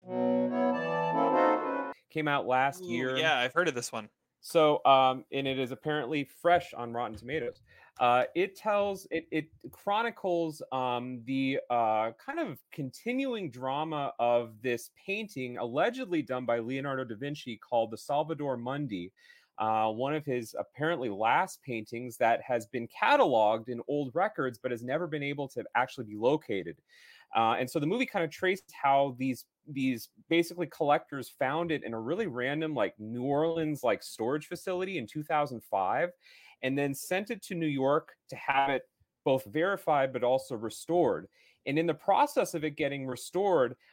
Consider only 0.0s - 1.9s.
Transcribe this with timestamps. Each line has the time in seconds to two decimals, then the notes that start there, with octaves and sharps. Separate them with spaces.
0.04 B2 F#3
0.49 B3 E4 C#5
0.73 E3 D5 A5
1.13 A#3 C4 C#4 E4 A4
1.31 D#4 F4 F#4 A4 C5
1.62 C#4 B4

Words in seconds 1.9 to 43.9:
Came out last Ooh, year. Yeah, I've heard of this one. So, um, and it is apparently fresh on Rotten Tomatoes. Uh, it tells, it, it chronicles um, the uh, kind of continuing drama of this painting allegedly done by Leonardo da Vinci called the Salvator Mundi. Uh, one of his apparently last paintings that has been cataloged in old records, but has never been able to actually be located. Uh, and so the movie kind of traced how these these basically collectors found it in a really random like New Orleans like storage facility in 2005 and then sent it to New York to have it both verified but also restored. And in the process of it getting restored,